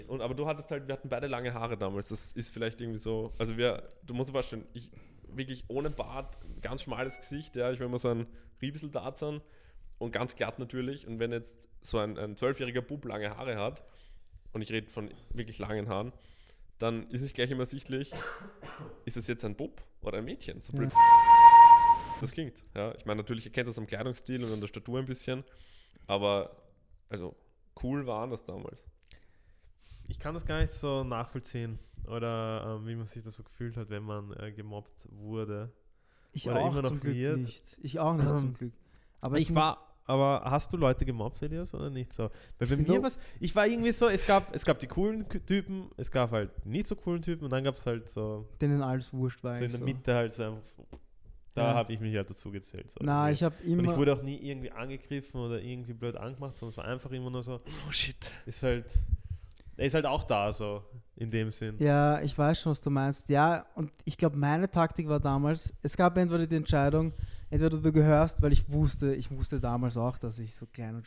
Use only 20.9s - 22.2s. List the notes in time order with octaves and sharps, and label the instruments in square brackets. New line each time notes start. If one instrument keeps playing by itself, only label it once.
[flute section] A#5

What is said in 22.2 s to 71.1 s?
das klingt. Ja, ich meine, natürlich erkennst du es am Kleidungsstil und an der Statur ein bisschen, aber also cool waren das damals. Ich kann das gar nicht so nachvollziehen oder ähm, wie man sich das so gefühlt hat, wenn man äh, gemobbt wurde. ich oder auch immer noch zum Glück nicht. Ich auch nicht zum Glück. Aber ich war, aber hast du Leute gemobbt, Elias, oder nicht so? Weil bei No. mir was, ich war irgendwie so, es gab, es gab die coolen Typen, es gab halt nicht so coolen Typen und dann gab es halt so, denen alles wurscht war. so in der so. Mitte halt so einfach so. Da Ja. habe ich mich halt dazu gezählt. So Na, ich habe und immer. ich wurde auch nie irgendwie angegriffen oder irgendwie blöd angemacht, sondern es war einfach immer nur so, Oh shit. ist halt, er ist halt auch da, so in dem Sinn. Ja, ich weiß schon, was du meinst. Ja, und ich glaube, meine Taktik war damals, es gab entweder die Entscheidung, entweder du gehörst, weil ich wusste, ich wusste damals auch, dass ich so klein und